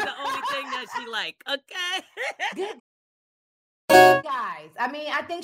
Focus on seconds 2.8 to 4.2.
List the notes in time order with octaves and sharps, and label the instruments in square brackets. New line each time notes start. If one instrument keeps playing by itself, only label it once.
[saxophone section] C3 C#5 [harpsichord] D#4 F#4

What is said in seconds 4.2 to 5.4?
guys. I mean, I think